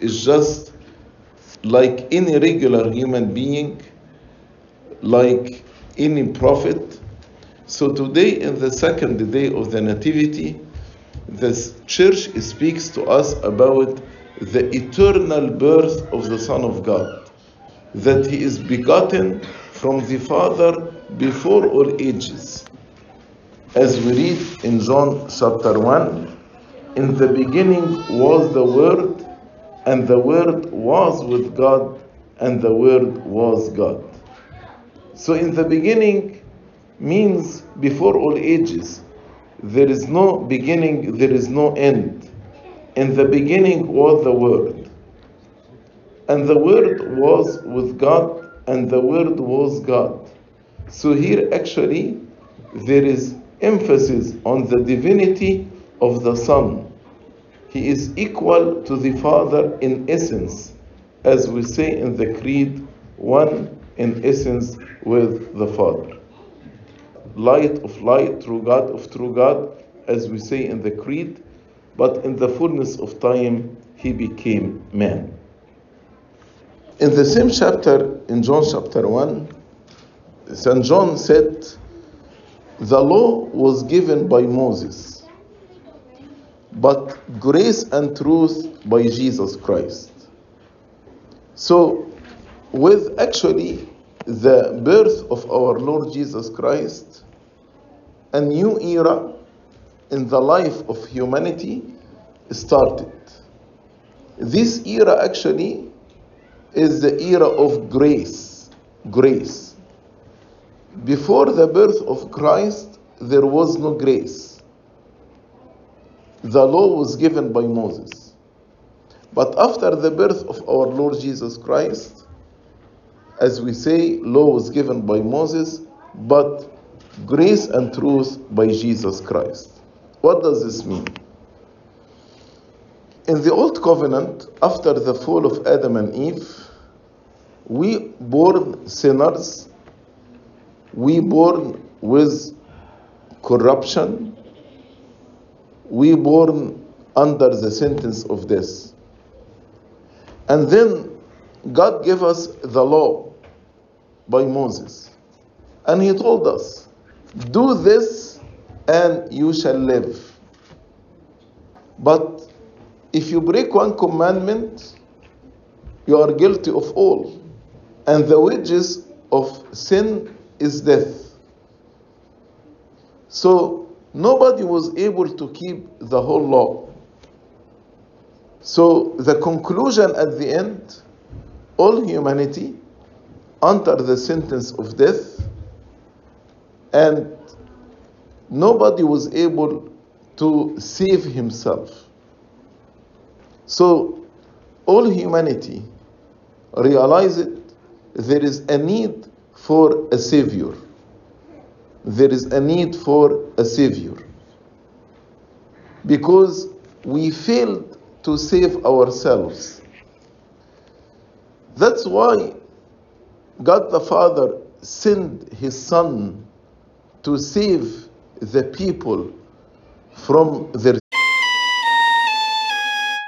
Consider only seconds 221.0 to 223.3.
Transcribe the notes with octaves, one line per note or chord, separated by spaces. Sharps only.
C6
B5
A#5
A5
G#5